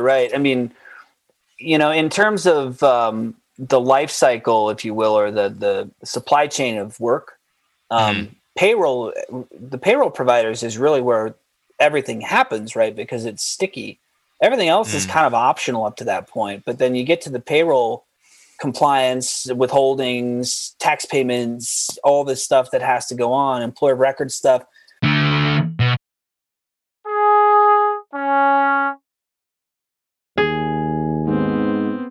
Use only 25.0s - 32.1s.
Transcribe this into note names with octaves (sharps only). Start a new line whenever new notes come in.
D3 A3
B2
G#4
C#4
D#2 G#4
G#2 B3 C4